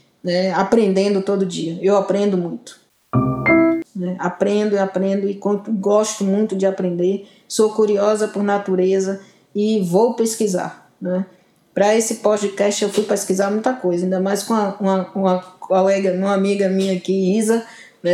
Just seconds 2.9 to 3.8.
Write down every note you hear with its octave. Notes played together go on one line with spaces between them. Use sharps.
C#2 C3 D6
E4 C7